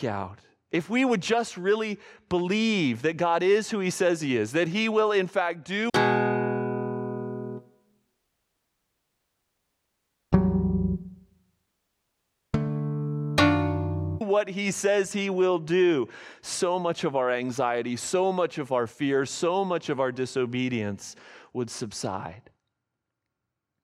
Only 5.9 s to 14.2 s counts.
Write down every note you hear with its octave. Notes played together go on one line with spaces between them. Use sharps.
B2 G#3
A1 E2 F#3 G3
D3 A3
F#2 D#3 D4 F4 F#4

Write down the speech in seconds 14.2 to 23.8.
what He says He will do, so much of our anxiety, so much of our fear, so much of our disobedience would subside.